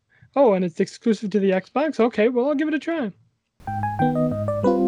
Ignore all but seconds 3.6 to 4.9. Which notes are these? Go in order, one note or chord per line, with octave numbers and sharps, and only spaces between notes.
G#2 G5
G#5
D#3 B3 G5
D#5
G#2 D#5
D5
G3 C4 F4 B4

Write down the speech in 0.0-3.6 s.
Oh, and it's exclusive to the Xbox. Okay, well, I'll give it a try.